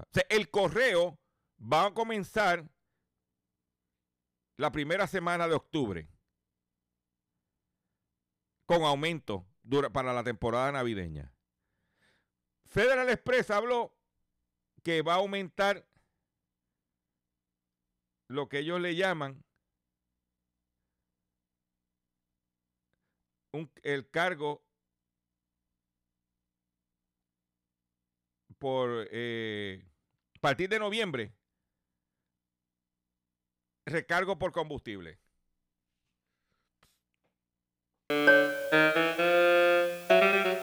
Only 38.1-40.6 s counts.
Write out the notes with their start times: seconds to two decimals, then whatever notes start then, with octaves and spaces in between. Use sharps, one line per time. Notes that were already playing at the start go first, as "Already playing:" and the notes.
Already playing: D3
38.27 C#5
38.72 D#3
38.96 E3
39.19 F3
40.10 F#3 E5
40.21 G3
40.33 G3
40.45 F#3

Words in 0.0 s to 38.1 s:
O sea, el correo va a comenzar la primera semana de octubre con aumento para la temporada navideña. Federal Express habló que va a aumentar lo que ellos le llaman el cargo por eh, partir de noviembre, recargo por combustible.